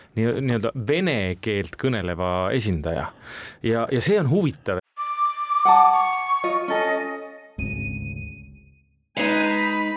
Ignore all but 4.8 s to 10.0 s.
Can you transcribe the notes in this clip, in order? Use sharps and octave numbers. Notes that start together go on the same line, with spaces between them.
D6
F#5 G#5 A5
C#6
F4 D#5
C#4 A4 D#5 G#5
G#1 D2 C#3 D#7
G#3 D#4 B4 G#5
B5